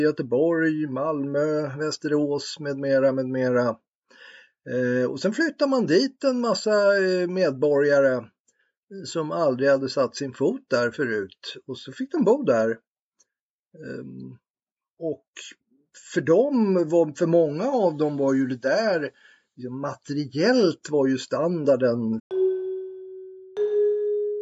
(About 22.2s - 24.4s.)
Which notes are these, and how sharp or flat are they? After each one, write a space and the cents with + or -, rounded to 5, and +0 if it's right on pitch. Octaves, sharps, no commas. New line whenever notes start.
F#4 +30
G#4 +0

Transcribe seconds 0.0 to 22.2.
Göteborg, Malmö, Västerås med mera, med mera. Eh, och sen flyttade man dit en massa eh, medborgare eh, som aldrig hade satt sin fot där förut och så fick de bo där. Ehm, och för dem, för många av dem var ju det där liksom materiellt var ju standarden